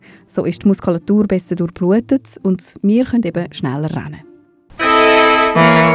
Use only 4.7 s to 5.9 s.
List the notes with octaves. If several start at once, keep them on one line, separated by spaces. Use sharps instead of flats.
C4 E4 A4 D#5
E3 A#3 C#5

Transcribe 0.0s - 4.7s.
So ist die Muskulatur besser durchblutet und wir können eben schneller rennen.